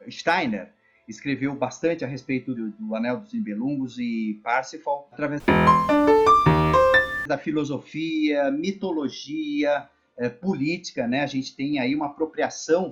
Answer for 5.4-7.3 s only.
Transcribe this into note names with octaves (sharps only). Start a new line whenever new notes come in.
E1
C6
D4
A4
D6
D#2
C5
A6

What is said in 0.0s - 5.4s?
Steiner escreveu bastante a respeito do, do Anel dos Nibelungos e Parsifal, através